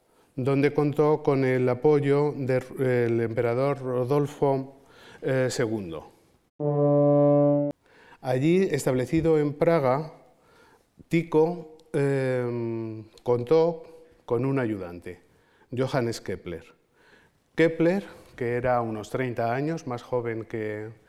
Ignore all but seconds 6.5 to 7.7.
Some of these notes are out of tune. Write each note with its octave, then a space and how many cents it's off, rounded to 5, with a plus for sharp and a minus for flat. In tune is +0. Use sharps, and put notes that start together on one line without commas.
D3 -25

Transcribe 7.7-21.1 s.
Allí, establecido en Praga, Tico em, contó con un ayudante, Johannes Kepler. Kepler, que era unos 30 años más joven que,